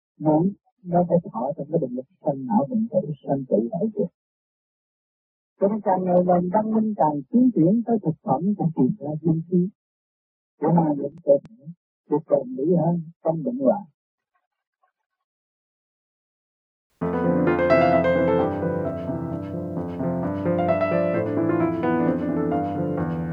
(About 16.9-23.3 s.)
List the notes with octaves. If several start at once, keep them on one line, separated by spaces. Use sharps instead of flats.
F2 A3
B3
D3 F3 C4
D4
F2 F4
C5
C3 E3 E5
F5
F2 E5
C5
C3 E3 B4
A4
G2 G4
D3 F3 B4
F2 E5
C3 E3
G2
F3
F2
C3 F3
G2
F3
F5
G2 E5
E5
F3 D5
A2 C5
D4
E3 E4
F4
F2 E4
E3 B3
D4
F2 C4
D4
E3
A4
G2 F5
D3 F3
E2